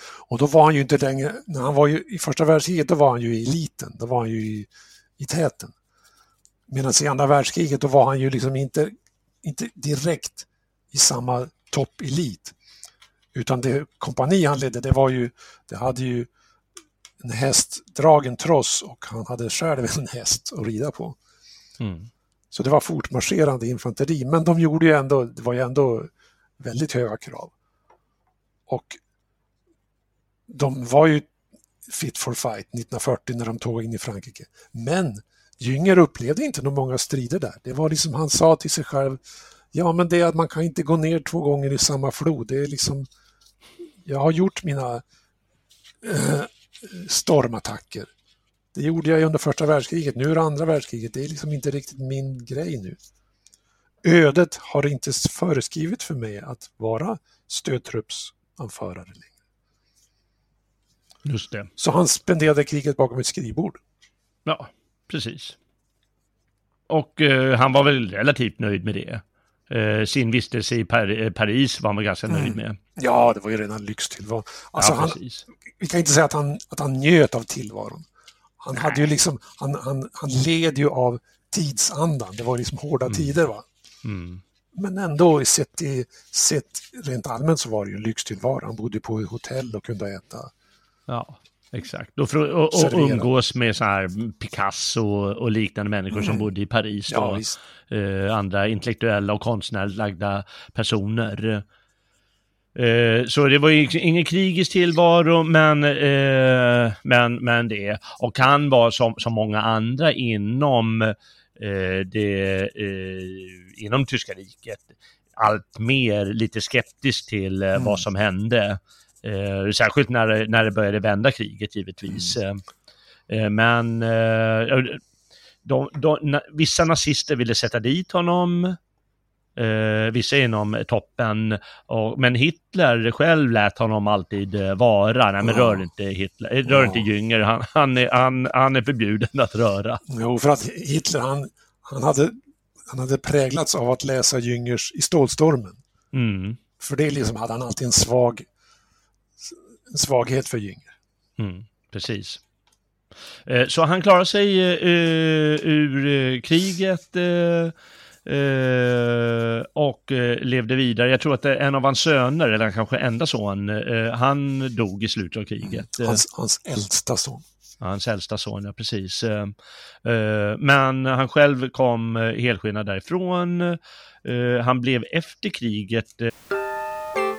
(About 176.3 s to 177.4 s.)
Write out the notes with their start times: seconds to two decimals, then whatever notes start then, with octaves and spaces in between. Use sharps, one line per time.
176.51 G4 D#5 A5 F6
177.16 A3 G4 C5 C7 E7